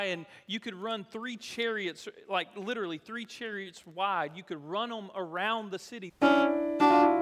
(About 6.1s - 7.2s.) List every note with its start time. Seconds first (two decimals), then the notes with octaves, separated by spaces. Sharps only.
6.22 C#4 D4 E4
6.80 D4 F#4
6.91 F4
7.03 E4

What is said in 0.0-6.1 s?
and you could run three chariots, like literally three chariots wide. You could run them around the city.